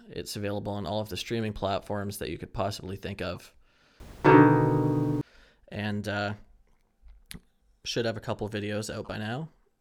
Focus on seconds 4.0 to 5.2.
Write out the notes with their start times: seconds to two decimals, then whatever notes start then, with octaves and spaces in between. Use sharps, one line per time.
4.24 B2 D3 D#3